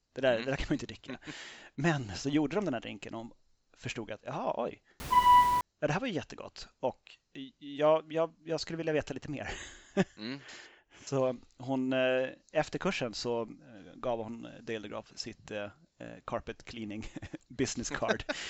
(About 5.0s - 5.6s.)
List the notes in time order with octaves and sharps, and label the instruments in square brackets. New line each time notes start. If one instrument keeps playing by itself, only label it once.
[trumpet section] B5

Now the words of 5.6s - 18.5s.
ja, det här var ju jättegott och jag, jag, jag skulle vilja veta lite mer. Mm. Så hon, eh, efter kursen så eh, gav hon Dale sitt eh, carpet cleaning business card